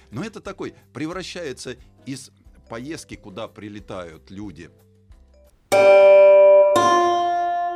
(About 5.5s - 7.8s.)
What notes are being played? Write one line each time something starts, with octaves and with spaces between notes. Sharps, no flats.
G3
F4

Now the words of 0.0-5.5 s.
Но это такой, превращается из поездки, куда прилетают люди,